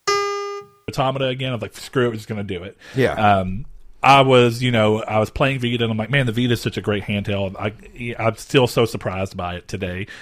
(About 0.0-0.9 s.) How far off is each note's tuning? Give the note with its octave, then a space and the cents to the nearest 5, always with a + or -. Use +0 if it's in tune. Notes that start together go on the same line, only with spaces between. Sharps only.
G#4 -45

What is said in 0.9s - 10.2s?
Automata again. I'm like, screw it, we're just going to do it. Yeah. Um, I was, you know, I was playing Vita, and I'm like, man, the Vita is such a great handheld. I, I'm still so surprised by it today